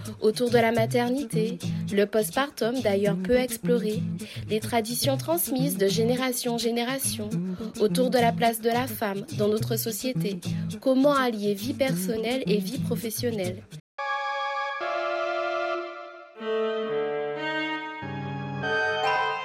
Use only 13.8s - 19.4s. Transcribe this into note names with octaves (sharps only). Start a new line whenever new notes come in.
C#5 G#5 D6
F4 D5 E5
A3 D#5
D3
D#4 D#5
G2 C#3 G#5
A4 D#5 F#5 G6
C5 G5 A5 B5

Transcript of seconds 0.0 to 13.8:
autour de la maternité, le postpartum d'ailleurs peu exploré, les traditions transmises de génération en génération, autour de la place de la femme dans notre société, comment allier vie personnelle et vie professionnelle.